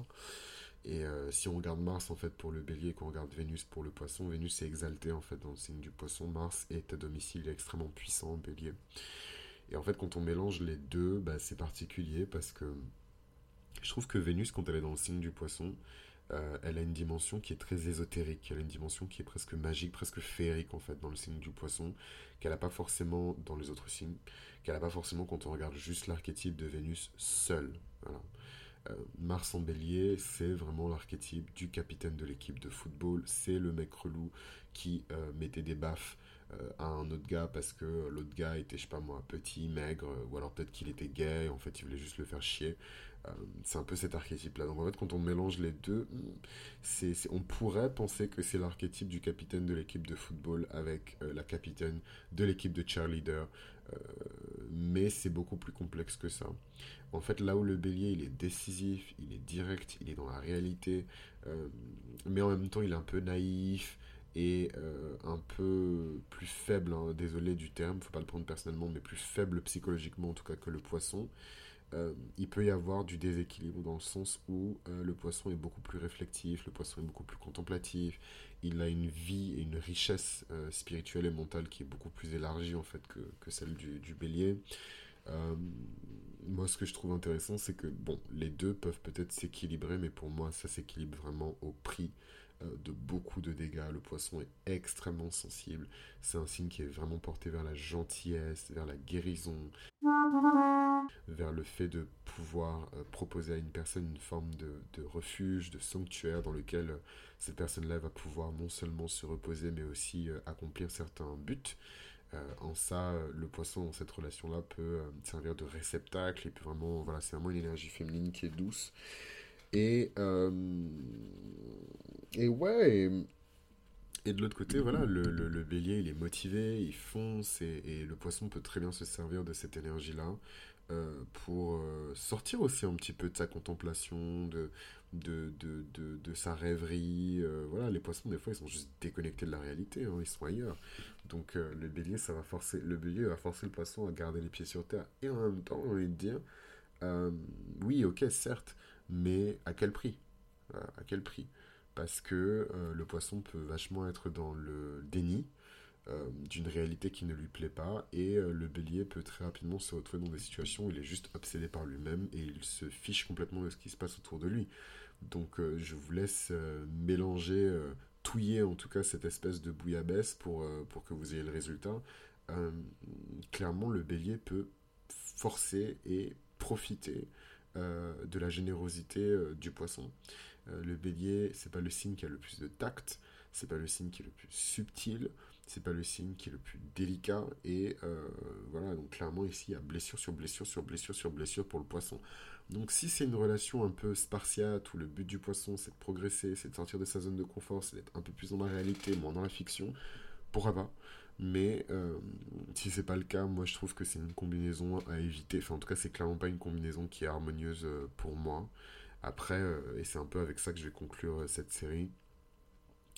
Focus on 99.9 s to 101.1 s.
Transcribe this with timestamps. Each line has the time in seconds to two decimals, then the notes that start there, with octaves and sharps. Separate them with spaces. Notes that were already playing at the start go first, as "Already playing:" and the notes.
100.03 D4
100.32 C#4
100.42 D4
100.53 C#4